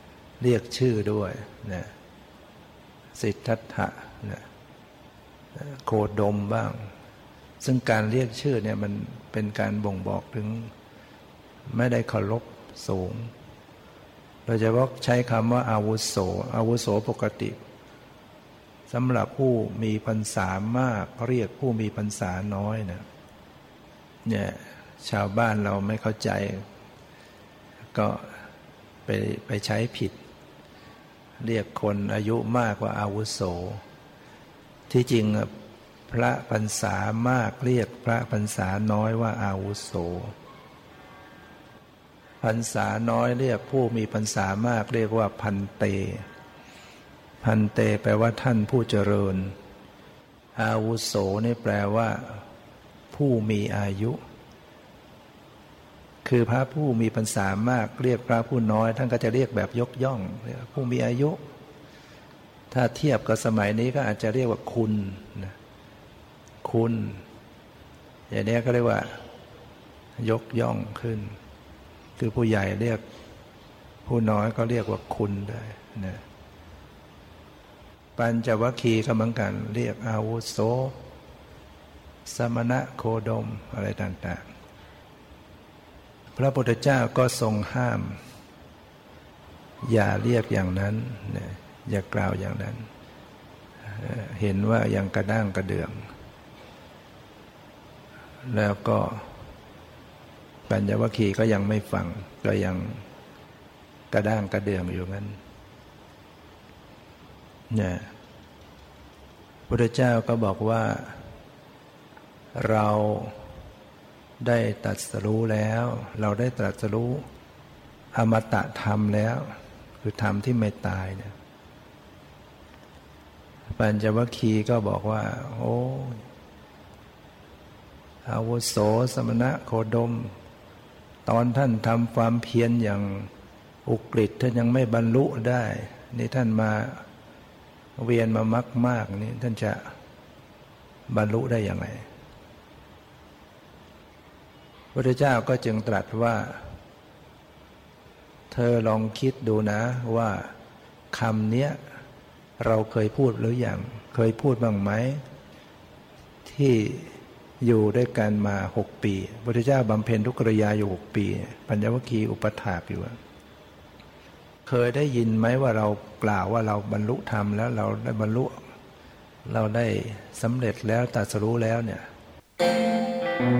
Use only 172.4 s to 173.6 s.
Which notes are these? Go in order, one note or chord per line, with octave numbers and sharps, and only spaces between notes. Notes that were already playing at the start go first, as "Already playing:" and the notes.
F3 A3 A#3 C4 G5
E3 G4
B2 D3 A3